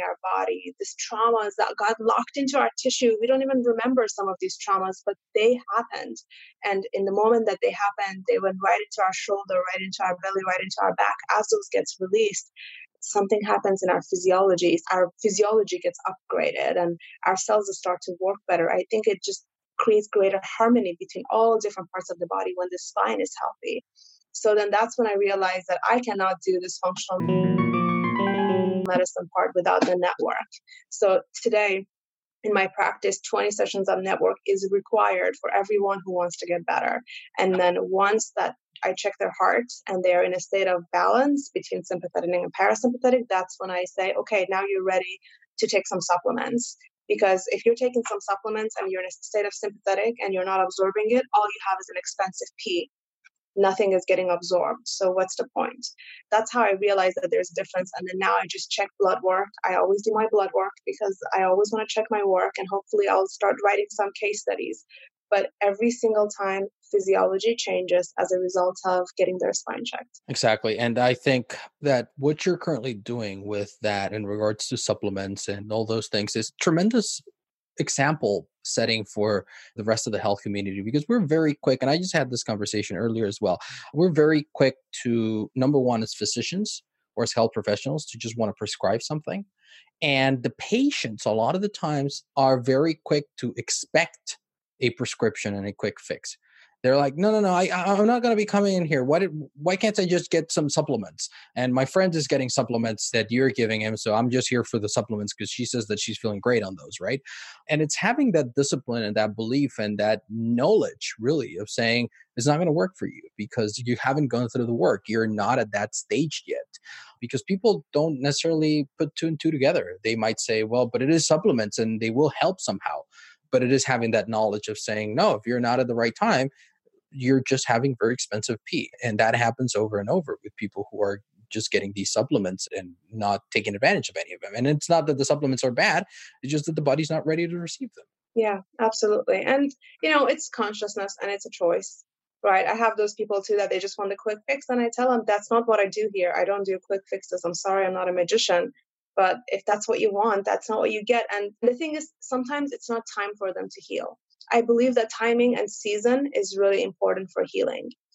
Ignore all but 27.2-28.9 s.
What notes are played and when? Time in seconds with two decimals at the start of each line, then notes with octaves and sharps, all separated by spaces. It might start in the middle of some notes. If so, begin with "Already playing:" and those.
Already playing: A#2 E3 B5
27.28 F#3
27.43 A#2
27.58 A#2 C#6
27.73 F3 D6
27.89 A#2 C#6
28.04 A#2 C6
28.16 G3 B5
28.27 G5
28.34 G3 G#5
28.49 F#3
28.65 F#3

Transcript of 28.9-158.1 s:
medicine part without the network. So today, in my practice, 20 sessions of network is required for everyone who wants to get better. And then once that I check their heart and they're in a state of balance between sympathetic and parasympathetic, that's when I say, okay, now you're ready to take some supplements. Because if you're taking some supplements and you're in a state of sympathetic and you're not absorbing it, all you have is an expensive pee nothing is getting absorbed. So what's the point? That's how I realized that there's a difference. And then now I just check blood work. I always do my blood work because I always want to check my work and hopefully I'll start writing some case studies. But every single time physiology changes as a result of getting their spine checked. Exactly. And I think that what you're currently doing with that in regards to supplements and all those things is tremendous example setting for the rest of the health community because we're very quick and i just had this conversation earlier as well. We're very quick to number one as physicians or as health professionals to just want to prescribe something. And the patients a lot of the times are very quick to expect a prescription and a quick fix they're like, no, no, no, I, I'm not going to be coming in here. Why did, why can't I just get some supplements? And my friend is getting supplements that you're giving him, so I'm just here for the supplements because she says that she's feeling great on those, right? And it's having that discipline and that belief and that knowledge, really, of saying it's not going to work for you because you haven't gone through the work. You're not at that stage yet. Because people don't necessarily put two and two together. They might say, well, but it is supplements and they will help somehow but it is having that knowledge of saying no if you're not at the right time you're just having very expensive pee. And that happens over and over with people who are just getting these supplements and not taking advantage of any of them. And it's not that the supplements are bad, it's just that the body's not ready to receive them. Yeah, absolutely. And, you know, it's consciousness and it's a choice, right? I have those people too that they just want the quick fix. And I tell them that's not what I do here. I don't do quick fixes. I'm sorry, I'm not a magician. But if that's what you want, that's not what you get. And the thing is, sometimes it's not time for them to heal. I believe that timing and season is really important for healing.